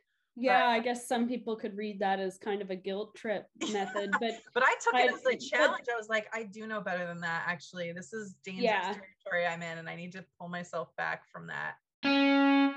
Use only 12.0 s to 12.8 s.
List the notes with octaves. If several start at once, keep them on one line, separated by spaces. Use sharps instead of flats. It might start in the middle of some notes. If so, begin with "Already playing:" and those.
C#4